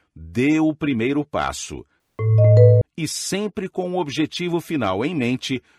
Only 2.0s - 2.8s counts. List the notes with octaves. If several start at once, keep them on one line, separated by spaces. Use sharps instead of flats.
A2
D#5
A2
B4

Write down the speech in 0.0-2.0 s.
dê o primeiro passo